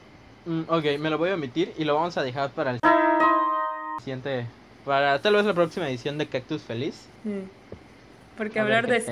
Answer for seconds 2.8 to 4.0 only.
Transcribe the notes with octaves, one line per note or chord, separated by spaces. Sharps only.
D#4 E4 E5 A#5
D#5 C6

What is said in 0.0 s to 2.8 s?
Mm, mm, ok, me lo voy a omitir y lo vamos a dejar para el